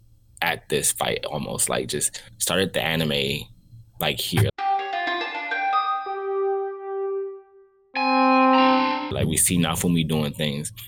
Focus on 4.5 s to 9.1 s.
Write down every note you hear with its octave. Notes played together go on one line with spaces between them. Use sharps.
G4
C#5
F4
F4
A5
D4
G5
D#6
G4
C4 G#5
D4 A#5